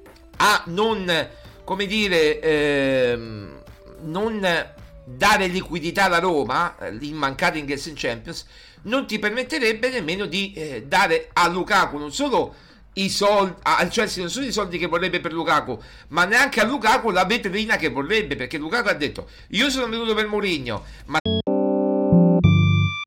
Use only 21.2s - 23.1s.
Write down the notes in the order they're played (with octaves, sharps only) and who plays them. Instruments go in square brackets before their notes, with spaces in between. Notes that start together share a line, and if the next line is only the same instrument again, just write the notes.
[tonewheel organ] F#2 A3 G#6
G3 C4 D4
[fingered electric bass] F3
[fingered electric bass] G2 D3 F3 [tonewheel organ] D6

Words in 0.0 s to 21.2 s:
a non, come dire, ehm, non dare liquidità alla Roma, in mancato ingresso in Champions, non ti permetterebbe nemmeno di eh, dare a Lukaku non solo i soldi, al Chelsea non solo i soldi che vorrebbe per Lukaku, ma neanche a Lukaku la vetrina che vorrebbe, perché Lukaku ha detto io sono venuto per Mourinho, ma